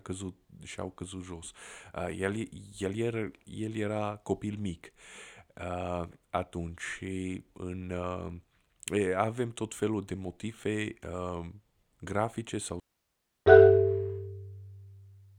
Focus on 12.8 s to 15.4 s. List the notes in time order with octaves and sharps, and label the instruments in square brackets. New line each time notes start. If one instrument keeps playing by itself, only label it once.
[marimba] G2 G4 A4 E5 F#5 F#6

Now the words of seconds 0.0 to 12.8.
căzut, și au căzut jos. Uh, el, el, era, el era copil mic uh, atunci și în, uh, avem tot felul de motive uh, grafice sau